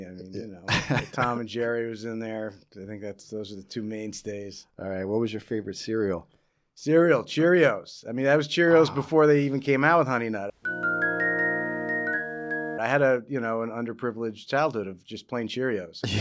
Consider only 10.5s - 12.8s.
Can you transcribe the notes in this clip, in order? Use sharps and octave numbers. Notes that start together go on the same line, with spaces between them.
A#2 F3 A#3 D#4 F#6
F6
G#6
A#6
A#6
A#6
F#6
D#3 A#3 D#4 G#6
G#6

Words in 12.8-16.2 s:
I had a, you know, an underprivileged childhood of just plain Cheerios.